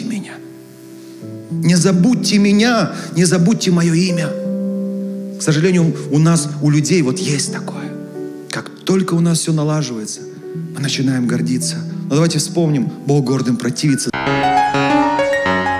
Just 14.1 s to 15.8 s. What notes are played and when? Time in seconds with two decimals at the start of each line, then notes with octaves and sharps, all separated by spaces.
14.13 C2
14.26 C#3
14.43 F#5
14.57 G#5
14.74 C#3
14.90 D4
15.02 A#5
15.19 C#5
15.33 A#6
15.46 F#2
15.66 G#5